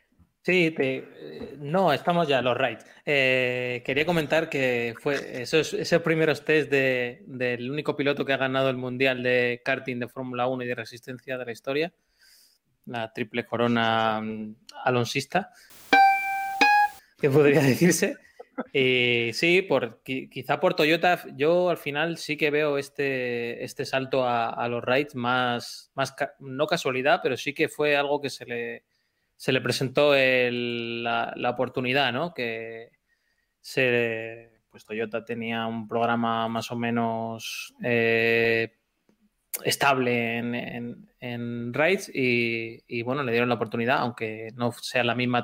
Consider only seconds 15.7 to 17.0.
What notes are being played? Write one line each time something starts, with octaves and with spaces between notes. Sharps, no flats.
G5
G#5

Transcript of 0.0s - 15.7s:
Sí, te, no, estamos ya, los rights. Eh, quería comentar que fue esos, esos primeros test del único piloto que ha ganado el Mundial de karting de Fórmula 1 y de resistencia de la historia, la triple corona mm, alonsista,